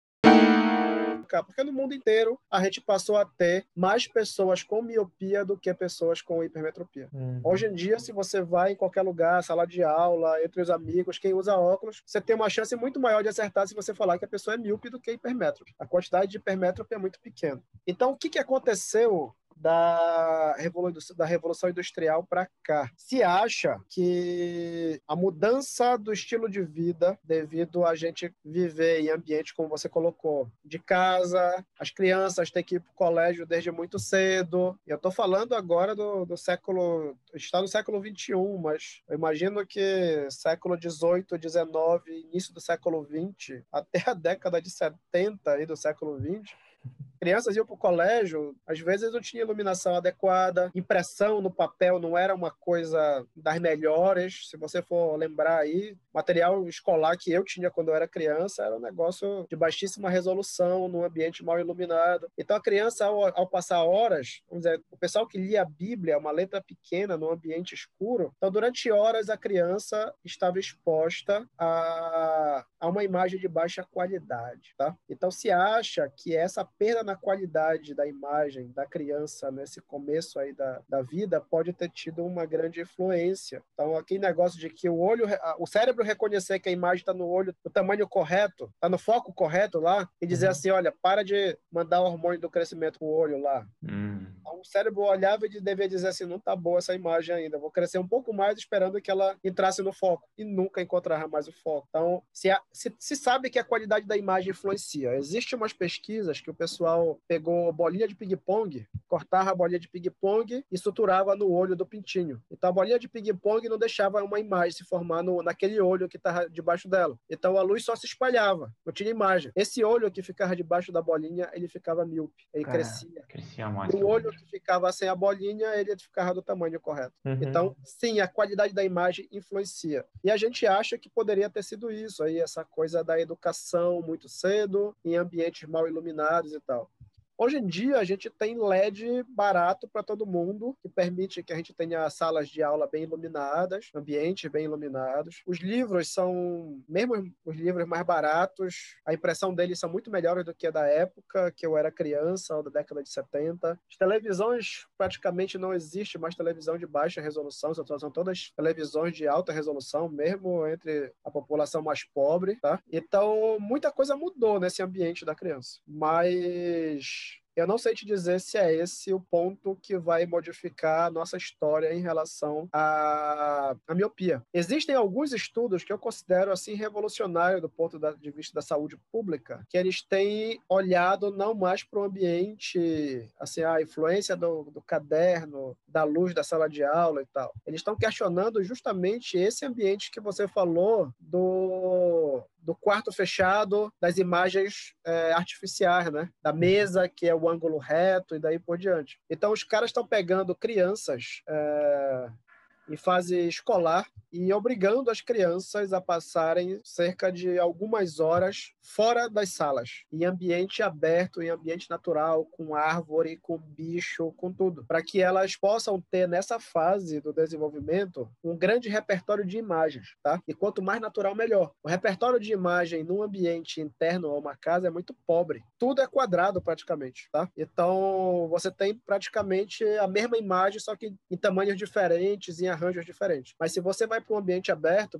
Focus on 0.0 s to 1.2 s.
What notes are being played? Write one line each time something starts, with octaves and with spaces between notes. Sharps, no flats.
A3 A#3 D#4 E4 F#5 G5